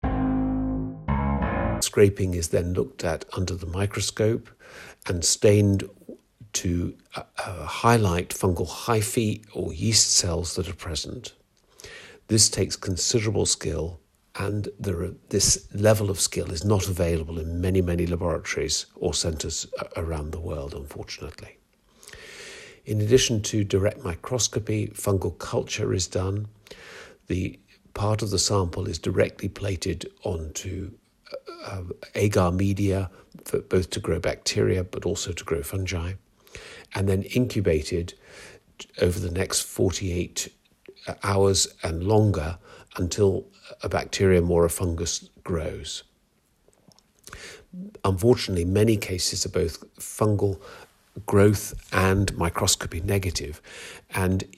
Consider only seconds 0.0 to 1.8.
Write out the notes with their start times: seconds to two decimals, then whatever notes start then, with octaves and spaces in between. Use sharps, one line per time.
0.03 G#1 C4
1.08 C#2
1.41 A1 F2 A#2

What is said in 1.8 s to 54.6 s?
scraping is then looked at under the microscope and stained to uh, uh highlight fungal hyphae or yeast cells that are present. This takes considerable skill, and are, this level of skill is not available in many, many laboratories or centres around the world, unfortunately. In addition to direct microscopy, fungal culture is done. The part of the sample is directly plated onto uh, agar media, for both to grow bacteria but also to grow fungi, and then incubated over the next 48 hours and longer until a bacterium or a fungus grows. unfortunately, many cases are both fungal growth and microscopy negative, and